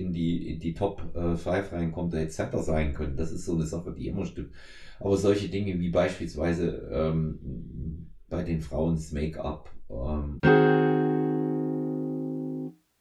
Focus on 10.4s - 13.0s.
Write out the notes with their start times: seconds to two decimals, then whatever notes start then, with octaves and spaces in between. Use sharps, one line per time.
10.43 D#3 C4 F#4 G#4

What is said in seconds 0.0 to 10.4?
in die, in die Top 5 äh, reinkommt, der jetzt Center sein können. Das ist so eine Sache, die immer stimmt. Aber solche Dinge wie beispielsweise ähm, bei den Frauen das Make-up ähm,